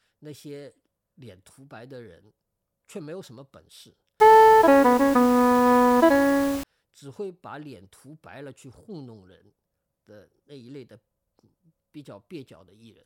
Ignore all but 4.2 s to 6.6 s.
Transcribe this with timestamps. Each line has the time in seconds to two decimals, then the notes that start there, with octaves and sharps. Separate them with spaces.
4.21 A4
4.63 E4
4.68 C#4
4.84 B3
4.99 C#4
5.15 B3
6.02 E4
6.10 C#4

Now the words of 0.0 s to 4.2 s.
那些脸涂白的人，却没有什么本事，